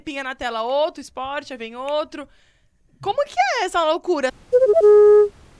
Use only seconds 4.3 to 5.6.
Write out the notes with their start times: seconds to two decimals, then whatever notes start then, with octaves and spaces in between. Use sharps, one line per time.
4.53 B4
4.60 C5
4.67 G#4
4.75 E5
4.82 G#4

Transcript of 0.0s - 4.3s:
pinga na tela outro esporte, aí vem outro. Como que é essa loucura,